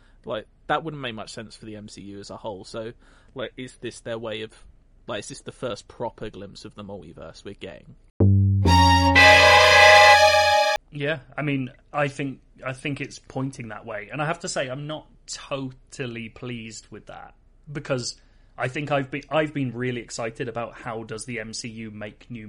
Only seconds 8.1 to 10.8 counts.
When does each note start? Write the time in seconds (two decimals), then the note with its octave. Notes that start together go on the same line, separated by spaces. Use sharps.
8.20 G2
8.65 F2 C#4 A#5
9.16 B4 C5 D5 D#5 G#5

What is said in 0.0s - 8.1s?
like that wouldn't make much sense for the MCU as a whole. So, like, is this their way of like is this the first proper glimpse of the multiverse we're getting?